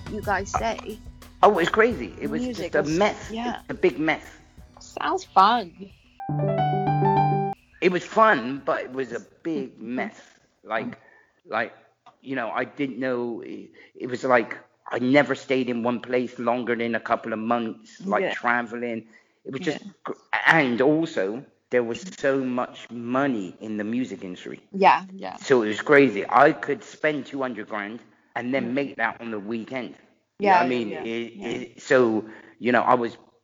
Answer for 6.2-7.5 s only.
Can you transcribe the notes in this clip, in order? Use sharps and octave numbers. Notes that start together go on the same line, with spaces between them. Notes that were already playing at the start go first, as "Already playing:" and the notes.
Already playing: G5
D3
G3 D5
E5
D3 F#5
G3
D3 G5
G3 A5
D3 G5
G3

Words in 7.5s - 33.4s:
It was fun, but it was a big mess. Like, like, you know, I didn't know. It, it was like I never stayed in one place longer than a couple of months. Like Yeah. traveling, it was just, gr- and also there was so much money in the music industry. Yeah, yeah. So it was crazy. I could spend 200 grand and then make that on the weekend. You know Yeah, I mean, yeah, it, yeah. It, so you know, I was